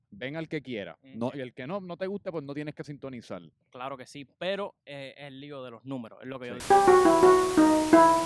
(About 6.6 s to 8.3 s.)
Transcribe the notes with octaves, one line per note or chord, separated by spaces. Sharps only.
G4
F#4
E4
F#4
D#4
E4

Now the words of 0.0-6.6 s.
Ven al que quiera. No, y el que no, no te guste, pues no tienes que sintonizar. Claro que sí, pero eh, es el lío de los números, es lo que yo